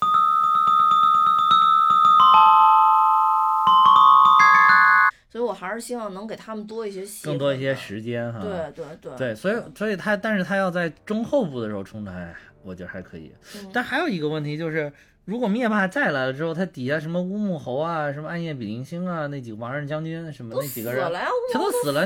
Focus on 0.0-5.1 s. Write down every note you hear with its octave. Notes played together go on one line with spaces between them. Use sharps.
D#6
E6
D#6
E6
D#6
E6
D#6
E6
D#6
E6
D#6
E6
D#6
D#6
D#6
C6
A5
C6
C#6
D#6
D#6
G#6 C7
A6 C#7
F#6 A6